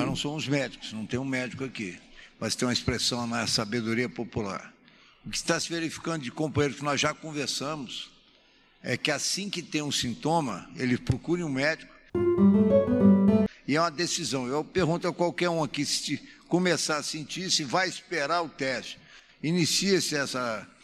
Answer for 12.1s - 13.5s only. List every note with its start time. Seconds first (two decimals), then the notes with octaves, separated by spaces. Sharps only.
12.15 F4
12.38 G3
12.54 A3
12.70 C#5
12.87 B3
13.00 G3
13.28 A3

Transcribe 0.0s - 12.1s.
Nós não somos médicos, não tem um médico aqui. Mas tem uma expressão na sabedoria popular. O que está se verificando de companheiros que nós já conversamos é que assim que tem um sintoma, eles procurem um médico